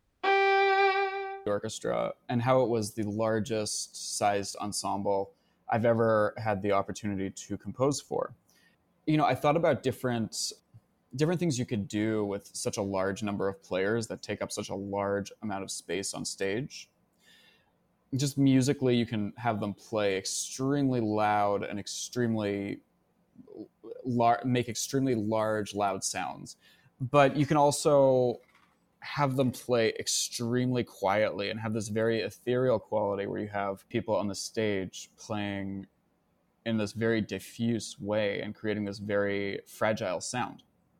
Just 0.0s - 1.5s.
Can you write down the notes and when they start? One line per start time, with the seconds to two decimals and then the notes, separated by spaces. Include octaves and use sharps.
0.24 G4